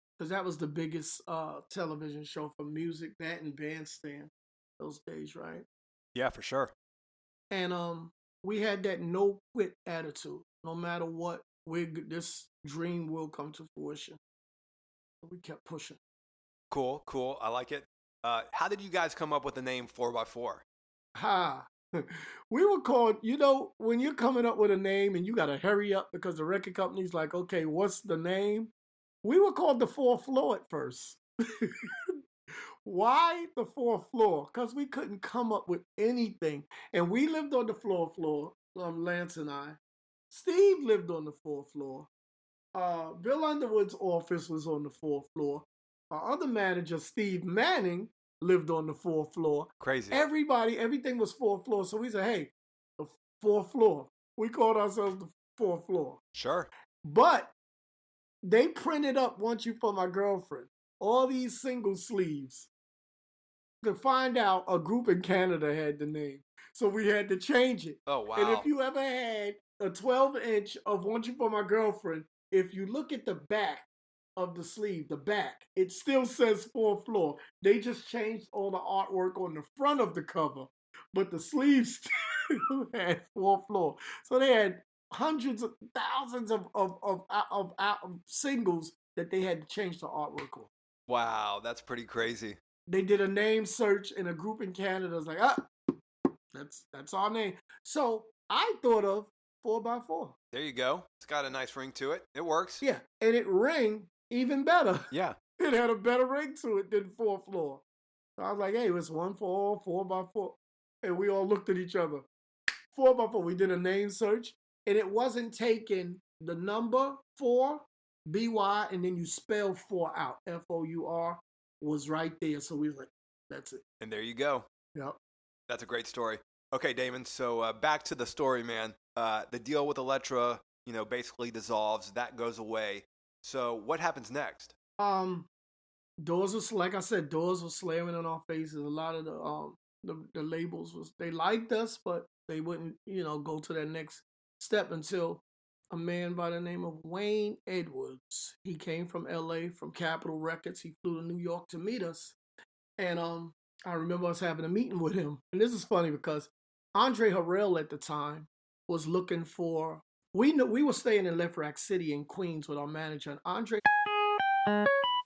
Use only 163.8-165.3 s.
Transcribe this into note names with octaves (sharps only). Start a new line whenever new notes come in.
G#5
G#4
G5
G#3
C#5
B5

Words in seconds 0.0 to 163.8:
because that was the biggest uh television show for music, that and Bandstand those days, right? Yeah, for sure. And um, we had that no quit attitude. No matter what, we this dream will come to fruition. We kept pushing. Cool, cool. I like it. Uh, how did you guys come up with the name 4x4? Ha! we were called, you know, when you're coming up with a name and you got to hurry up because the record company's like, okay, what's the name? We were called the fourth floor at first. Why the fourth floor? Because we couldn't come up with anything. And we lived on the floor floor, um, Lance and I. Steve lived on the fourth floor. Uh, Bill Underwood's office was on the fourth floor. Our other manager, Steve Manning, lived on the fourth floor. Crazy. Everybody, everything was fourth floor. So we said, hey, the fourth floor. We called ourselves the fourth floor. Sure. But they printed up "Want You for My Girlfriend," all these single sleeves. To find out, a group in Canada had the name, so we had to change it. Oh wow! And if you ever had a 12 inch of "Want You for My Girlfriend," if you look at the back of the sleeve, the back, it still says fourth floor. They just changed all the artwork on the front of the cover, but the sleeves still had fourth floor. So they had hundreds of thousands of of, of, uh, of, of singles that they had to change the artwork on. Wow, that's pretty crazy. They did a name search in a group in Canada. It's like, ah, that's that's our name. So I thought of four by four. There you go. It's got a nice ring to it. It works. Yeah, and it rang even better. Yeah. It had a better ring to it than four floor. So I was like, hey, it's one four, four by four. And we all looked at each other. Four by four. We did a name search, and it wasn't taking the number four, BY, and then you spell four out. F O U R was right there. So we was like, that's it. And there you go. Yep. That's a great story. Okay, Damon. So uh, back to the story, man. Uh, the deal with Elektra, you know, basically dissolves. That goes away. So what happens next? Um, doors was like I said, doors were slamming in our faces. A lot of the um the, the labels was they liked us, but they wouldn't, you know, go to that next step until a man by the name of Wayne Edwards. He came from LA from Capitol Records. He flew to New York to meet us. And um I remember us having a meeting with him. And this is funny because Andre Harrell at the time was looking for we knew we were staying in Lefrak City in Queens with our manager, and Andre